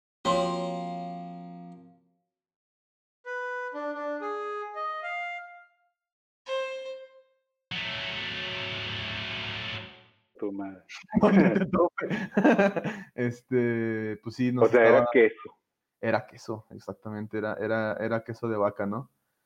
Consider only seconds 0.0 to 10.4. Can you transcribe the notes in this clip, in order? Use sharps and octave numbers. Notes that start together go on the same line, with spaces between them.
F3 A#3 C4 F#4 C#5 C6
B4
D4
D4
G#4
D#5
F5
C5
F#3 A3